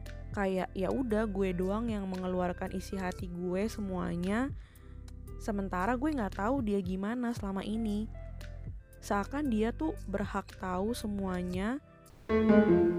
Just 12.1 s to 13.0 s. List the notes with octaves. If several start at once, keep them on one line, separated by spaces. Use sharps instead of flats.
A3
G#3
F3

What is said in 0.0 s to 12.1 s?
kayak ya udah gue doang yang mengeluarkan isi hati gue semuanya sementara gue nggak tahu dia gimana selama ini. Seakan dia tuh berhak tahu semuanya